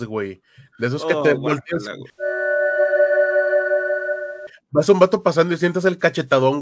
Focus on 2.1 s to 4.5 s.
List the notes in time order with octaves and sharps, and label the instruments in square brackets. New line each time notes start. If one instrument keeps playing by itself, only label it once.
[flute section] F#4 D5 D#5 F#6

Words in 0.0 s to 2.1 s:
güey. De esos que te oh, volteas,